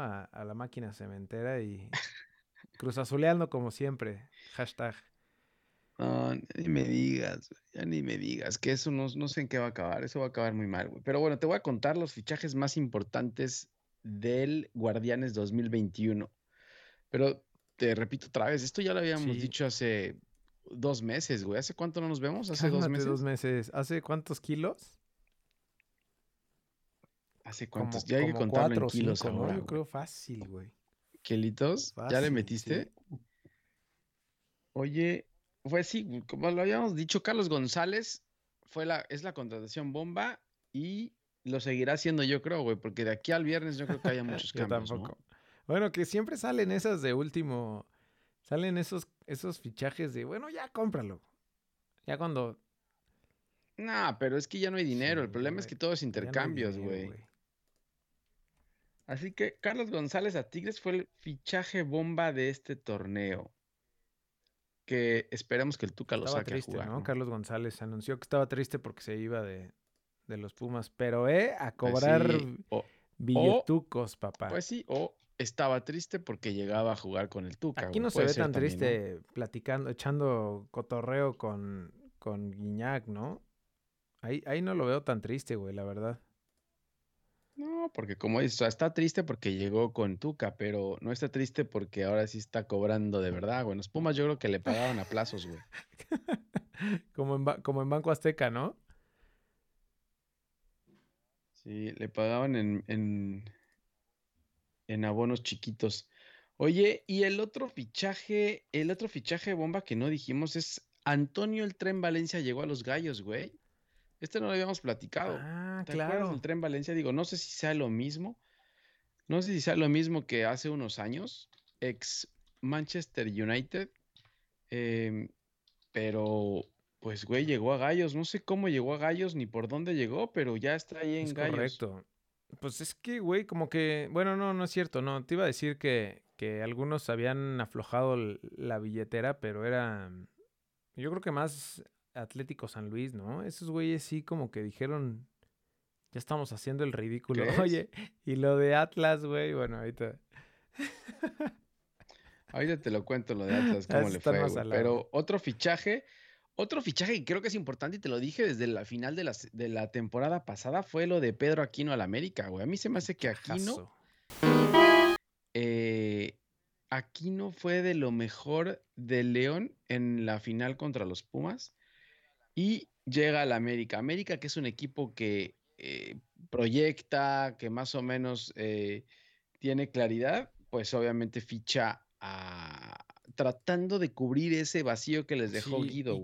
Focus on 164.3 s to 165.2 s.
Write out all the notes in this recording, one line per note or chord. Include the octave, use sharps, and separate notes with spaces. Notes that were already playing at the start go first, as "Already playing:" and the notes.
D#3 G3 G#3 A#3 B3
E4 F4 G4 D#5 G#5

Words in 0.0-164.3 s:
A, a, la máquina cementera y cruzazuleando como siempre. Hashtag. No, ni me digas, ya ni me digas, que eso no, no sé en qué va a acabar, eso va a acabar muy mal, güey. Pero bueno, te voy a contar los fichajes más importantes del Guardianes 2021. Pero te repito otra vez, esto ya lo habíamos dicho hace dos meses, güey. ¿Hace cuánto no nos vemos? ¿Hace dos meses? dos meses. ¿Hace cuántos kilos? ¿Hace cuántos? ya hay que contarlo en kilos ahora. Yo creo fácil, güey. ¿Kilitos? ¿Ya le metiste? Oye, fue sí, como lo habíamos dicho, Carlos González fue la, es la contratación bomba y lo seguirá haciendo yo creo, güey, porque de aquí al viernes yo creo que haya muchos cambios. tampoco. Bueno, que siempre salen esas de último, salen esos, esos fichajes de, bueno, ya cómpralo. Ya cuando... No, pero es que ya no hay dinero, el problema es que todo es intercambios, güey. Así que Carlos González a Tigres fue el fichaje bomba de este torneo que esperemos que el Tuca lo saque triste, a jugar. ¿no? Carlos González anunció que estaba triste porque se iba de, los Pumas, pero eh, a pues cobrar billetucos, papá. Pues sí, o estaba triste porque llegaba a jugar con el Tuca. Aquí no se ve tan triste platicando, echando cotorreo con, con Guiñac, ¿no? Ahí, ahí no lo veo tan triste, güey, la verdad. No, porque como dices, está triste porque llegó con Tuca, pero no está triste porque ahora sí está cobrando de verdad, güey. Los Pumas yo creo que le pagaban a plazos, güey. como, en como en Banco Azteca, ¿no? Sí, le pagaban en, en, en abonos chiquitos. Oye, y el otro fichaje, el otro fichaje bomba que no dijimos es Antonio el Tren Valencia llegó a los Gallos, güey. Este no lo habíamos platicado. Ah, ¿Te claro. Acuerdas del tren Valencia? Digo, no sé si sea lo mismo. No sé si sea lo mismo que hace unos años, ex Manchester United. Em, pero, pues, güey, llegó a Gallos. No sé cómo llegó a Gallos ni por dónde llegó, pero ya está ahí en es Gallos. Correcto. Pues es que, güey, como que. Bueno, no, no es cierto. No, te iba a decir que, que algunos habían aflojado la billetera, pero era. Yo creo que más Atlético San Luis, ¿no? Esos güeyes sí como que dijeron, ya estamos haciendo el ridículo. Oye, y lo de Atlas, güey, bueno, ahorita. Ahorita te lo cuento lo de Atlas, cómo le fue. Pero otro fichaje, otro fichaje que creo que es importante y te lo dije desde la final de la, de la temporada pasada fue lo de Pedro Aquino al América, güey. A mí se me hace que Aquino,